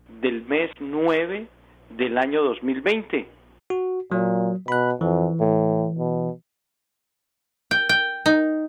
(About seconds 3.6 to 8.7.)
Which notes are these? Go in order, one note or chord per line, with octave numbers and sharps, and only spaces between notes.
F#4
A#2 F#3
B2 B5 F#6
F2 E3
A2
B2
G5
G5
D#4